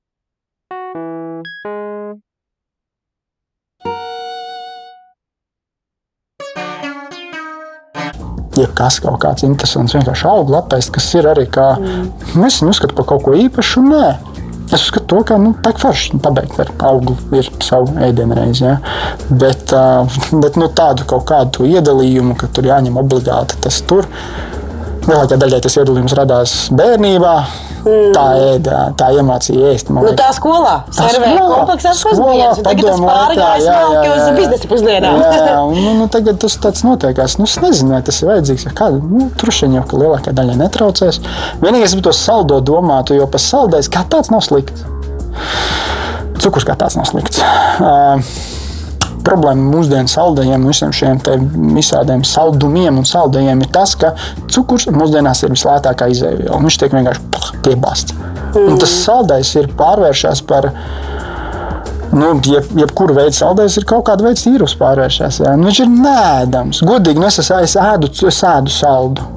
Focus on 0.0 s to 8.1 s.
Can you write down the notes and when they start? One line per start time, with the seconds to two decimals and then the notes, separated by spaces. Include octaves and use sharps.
0.71 F#4
0.95 E3
1.45 G#6
1.65 G#3
3.85 A#4 F#5
6.40 C#5
6.55 D3 F3 D4
6.83 C#4
7.11 F4
7.33 D#4
7.95 C#3 E3 D4